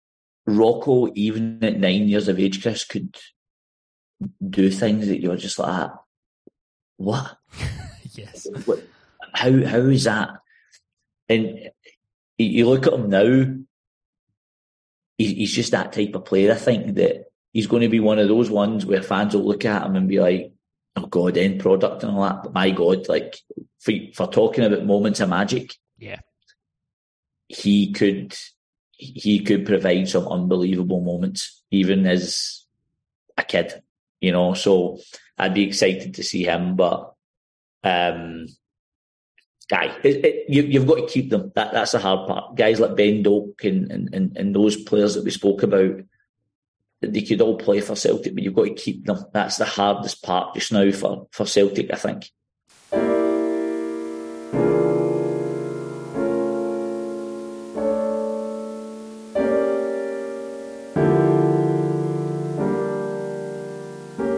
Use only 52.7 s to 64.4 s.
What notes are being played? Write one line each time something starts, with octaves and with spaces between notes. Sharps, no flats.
A#3 E4 G4 D5
C#3 E3 A#3 D4 F4
A3 C#4 F4 A#4
A3 D4 A4 C#5
A#3 C#4 G4 D5
D3 F3 A#3 E4 G4
G3 A#3 D4
A#3 C#4 G4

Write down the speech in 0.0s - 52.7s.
Rocco, even at nine years of age, Chris could do things that you're just like, what? yes. How how is that? And you look at him now. He's just that type of player. I think that he's going to be one of those ones where fans will look at him and be like, "Oh God, end product and all that." But my God, like for for talking about moments of magic, yeah, he could he could provide some unbelievable moments, even as a kid you know. So I'd be excited to see him, but um, guy, you, have got to keep them. That that's the hard part. Guys like Ben Doak and, and, and those players that we spoke about, they could all play for Celtic, but you've got to keep them. That's the hardest part just now for, for Celtic, I think.